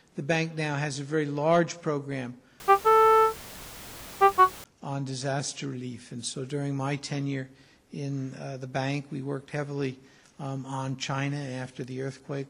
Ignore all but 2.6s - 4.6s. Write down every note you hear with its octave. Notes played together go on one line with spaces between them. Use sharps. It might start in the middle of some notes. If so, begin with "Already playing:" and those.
G4
A4
G4
F#4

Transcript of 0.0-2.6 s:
the bank now has a very large program